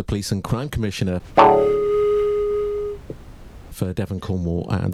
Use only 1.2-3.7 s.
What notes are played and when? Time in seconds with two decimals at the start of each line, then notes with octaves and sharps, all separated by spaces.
1.37 A2 D3 F#3 G#4